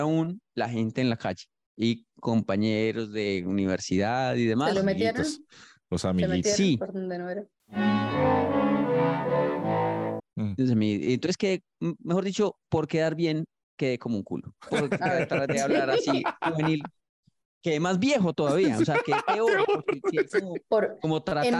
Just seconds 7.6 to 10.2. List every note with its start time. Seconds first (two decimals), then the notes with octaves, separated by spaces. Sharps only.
7.73 A2 G#3 C#4 F#4
8.11 G#1 F#2 D3
8.49 D2 D3 G#3 C#4
8.86 E2 C#3 E3 B3
9.24 D2 D3 F#3
9.61 A1 A2 E3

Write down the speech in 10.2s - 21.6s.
Mm. Entonces, mi- que, mejor dicho, por quedar bien, quedé como un culo. Por tratar de hablar así, juvenil, quedé más viejo todavía, o sea, que peor, como, Por, como en mi tratando